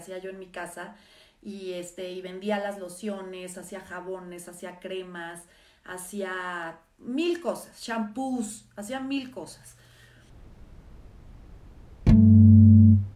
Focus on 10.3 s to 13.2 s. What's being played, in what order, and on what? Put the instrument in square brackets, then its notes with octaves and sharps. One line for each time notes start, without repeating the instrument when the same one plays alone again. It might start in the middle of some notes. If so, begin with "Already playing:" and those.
[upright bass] G2 A3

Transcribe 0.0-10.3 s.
hacía yo en mi casa y este y vendía las lociones, hacía jabones, hacía cremas, hacía mil cosas, shampoos, hacía mil cosas.